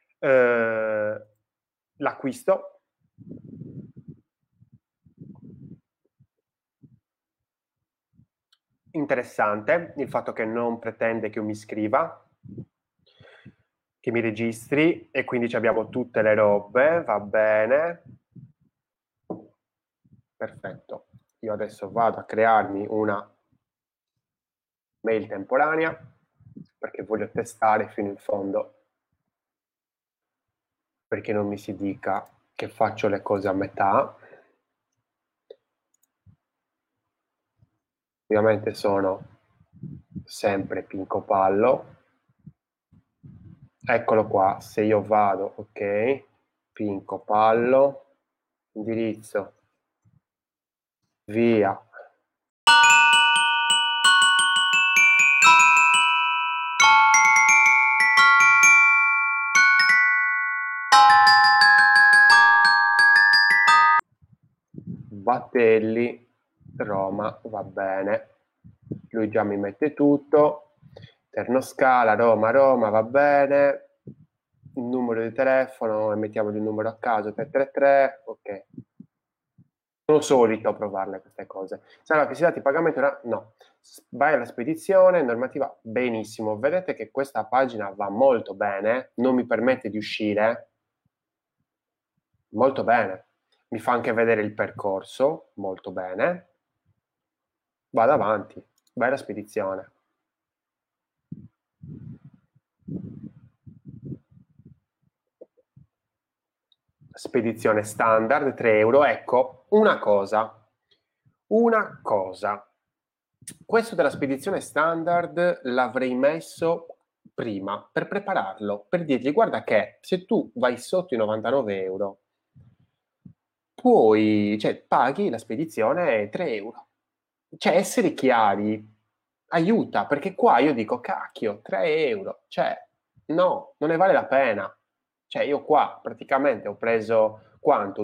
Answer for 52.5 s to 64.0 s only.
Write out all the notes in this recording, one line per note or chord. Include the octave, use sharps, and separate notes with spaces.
A#5 D6 F#6 F#7
D#7
E7
F#7
G7
F#7
C#6 F#6 F#7
F#7
G7
F#7
E7
D7
D#7
B5 E6 G6 E7
D#7
E7
F#7
A5 C#6 F6 C#7
C7
C#7
C7
D7
C#7
B6
C#6 F6 B6
D7
D7
C#6 F#6 C#7
A#6
B6
G#5 C6 E6 G6 A#6
A6
A6
A6
G#6
G6
G#6
G#6
A#5 D6 G6 G#6
G6
G#6
A6
A6
B6
A#5 D#6 G6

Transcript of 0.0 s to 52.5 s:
eh, l'acquisto interessante il fatto che non pretende che io mi scriva, che mi registri e quindi abbiamo tutte le robe, va bene. Perfetto. Io adesso vado a crearmi una mail temporanea perché voglio testare fino in fondo. Perché non mi si dica che faccio le cose a metà. Ovviamente sono sempre Pinco Pallo. Eccolo qua. Se io vado ok. Pinco Pallo. Indirizzo via